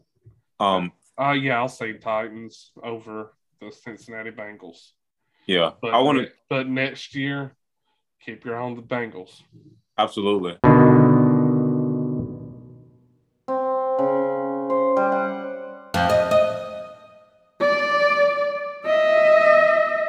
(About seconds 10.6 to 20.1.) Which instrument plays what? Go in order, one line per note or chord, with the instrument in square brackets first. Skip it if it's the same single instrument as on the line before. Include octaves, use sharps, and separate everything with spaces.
[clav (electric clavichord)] B2 D3 D#3
[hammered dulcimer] C4
C#3
C5
G3
F#5
[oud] F2
D#5
D#5
[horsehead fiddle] D5
D#5 E5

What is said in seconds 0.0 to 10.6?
um. Uh, uh, yeah, I'll say Titans over the Cincinnati Bengals. Yeah. But I want to but next year, keep your eye on the Bengals. absolutely.